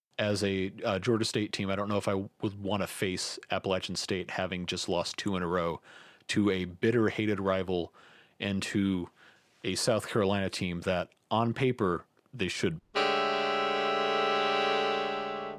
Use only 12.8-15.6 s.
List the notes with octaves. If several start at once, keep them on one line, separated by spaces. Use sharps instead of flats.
D3 G#3 A3 G4 C#5 E5